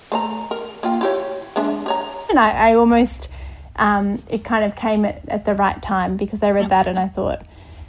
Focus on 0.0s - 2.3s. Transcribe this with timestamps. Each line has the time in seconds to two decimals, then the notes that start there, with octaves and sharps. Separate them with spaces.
0.12 A3 C5 A#5
0.51 A#4
0.83 A#3 F4 G5
1.01 E4 G4 C#5
1.56 G#3 D4 E5
1.86 G4 C#5 A#5